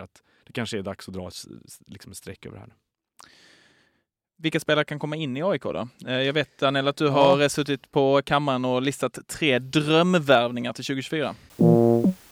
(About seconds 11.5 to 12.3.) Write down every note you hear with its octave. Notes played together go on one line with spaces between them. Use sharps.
A#2 E3
F#3